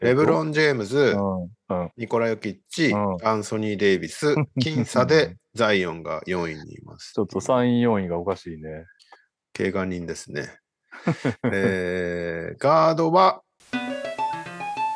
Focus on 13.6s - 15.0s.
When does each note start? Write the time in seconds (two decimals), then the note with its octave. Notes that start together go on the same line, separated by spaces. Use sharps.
13.73 B3
13.90 C#5
14.05 E5
14.18 A5
14.33 E3
14.46 F3
14.60 G#5
14.77 A5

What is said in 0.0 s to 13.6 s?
レブロン・ジェームズ、うん。うん。ニコラ・ヨキッチ、うんアンソニー・デイビス、 僅差でザイオンが4位にいます。ちょっと3位、4位がおかしいね。怪我人ですね。えー、ガードは、